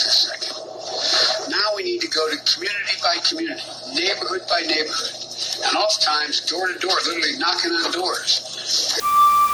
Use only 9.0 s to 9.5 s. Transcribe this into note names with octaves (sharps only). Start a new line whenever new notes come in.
D6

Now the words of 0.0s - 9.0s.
a second. Now we need to go to community by community, neighborhood by neighborhood, and oftentimes door to door, literally knocking on doors